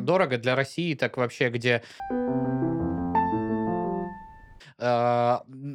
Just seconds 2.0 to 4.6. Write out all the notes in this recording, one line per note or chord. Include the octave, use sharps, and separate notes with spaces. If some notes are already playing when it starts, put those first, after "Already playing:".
Already playing: G5
B3
C3
C3
E3
F2
F2
A3 A5
A2
A3
F3
G3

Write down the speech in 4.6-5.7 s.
э,